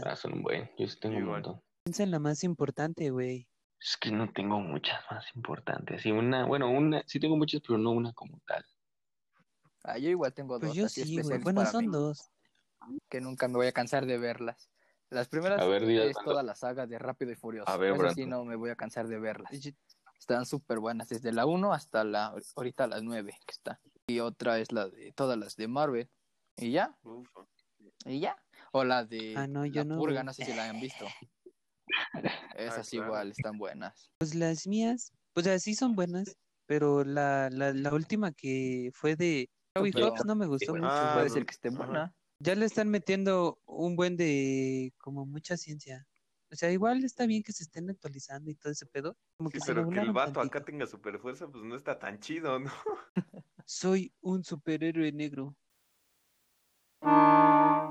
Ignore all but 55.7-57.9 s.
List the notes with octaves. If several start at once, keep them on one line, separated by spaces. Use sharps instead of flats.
D#3 D4